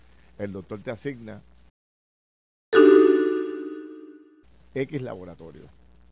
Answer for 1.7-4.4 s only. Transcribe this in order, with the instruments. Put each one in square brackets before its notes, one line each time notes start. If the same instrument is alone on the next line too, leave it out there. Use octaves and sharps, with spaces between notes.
[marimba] D4 D#4 F#4 G4 A4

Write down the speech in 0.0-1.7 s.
el doctor te asigna